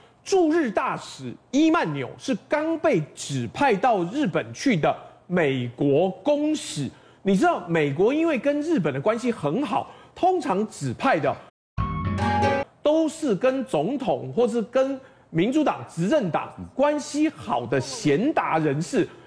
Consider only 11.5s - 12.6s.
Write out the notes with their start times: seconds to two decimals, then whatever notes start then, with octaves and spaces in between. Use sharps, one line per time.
11.77 G1 D#2 C#6
12.04 F#2 A#2 G#3 C#6
12.18 G3 A#3 G#5
12.42 B3 C#4 G4